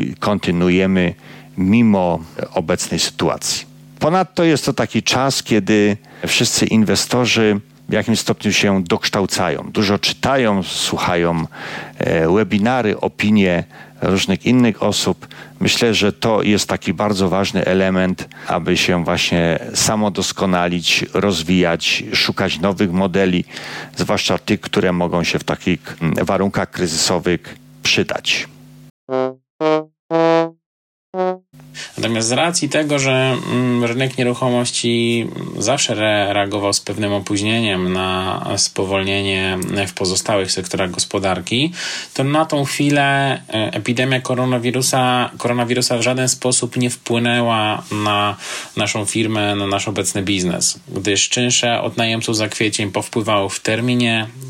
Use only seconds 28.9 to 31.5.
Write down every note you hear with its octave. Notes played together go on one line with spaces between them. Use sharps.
C3
D#3
E3
F#3